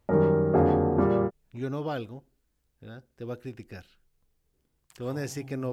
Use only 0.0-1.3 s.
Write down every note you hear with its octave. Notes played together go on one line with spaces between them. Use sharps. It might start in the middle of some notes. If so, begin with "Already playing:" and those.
F#2 D#3 G3 A#4
F2 D3 F#3 A#3 G#4
A#2 G3 A#3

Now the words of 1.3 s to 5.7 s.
yo no valgo, ¿verdad? Te va a criticar. Te van a decir que no oh.